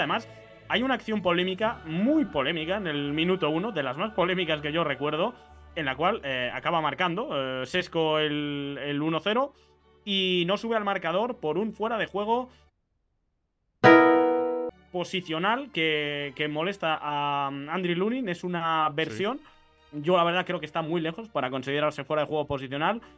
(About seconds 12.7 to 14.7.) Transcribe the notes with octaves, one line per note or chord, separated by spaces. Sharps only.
B3 E4 A#4